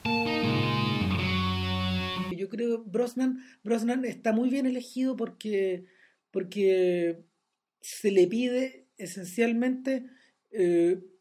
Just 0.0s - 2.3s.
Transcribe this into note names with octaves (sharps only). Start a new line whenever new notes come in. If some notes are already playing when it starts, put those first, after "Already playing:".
A#3 A5
D#4
C#2 G2 A#2 G#3 D#4
F#2
F#3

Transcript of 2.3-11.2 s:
Yo creo que Brosnan, Brosnan está muy bien elegido porque, porque se le pide esencialmente eh,